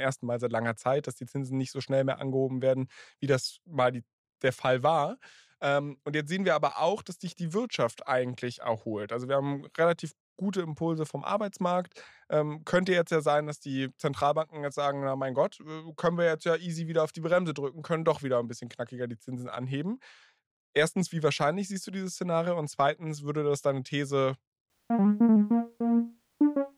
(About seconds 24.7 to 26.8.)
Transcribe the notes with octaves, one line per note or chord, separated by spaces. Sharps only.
A#3
G3
G#3
A#3
A3
G#3
A#3
A#3
D4
C#4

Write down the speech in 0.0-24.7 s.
ersten Mal seit langer Zeit, dass die Zinsen nicht so schnell mehr angehoben werden, wie das mal die, der Fall war. Ähm, und jetzt sehen wir aber auch, dass sich die Wirtschaft eigentlich erholt. Also wir haben relativ gute Impulse vom Arbeitsmarkt. Ähm, könnte jetzt ja sein, dass die Zentralbanken jetzt sagen, na mein Gott, äh, können wir jetzt ja easy wieder auf die Bremse drücken, können doch wieder ein bisschen knackiger die Zinsen anheben. Erstens, wie wahrscheinlich siehst du dieses Szenario? Und zweitens, würde das deine These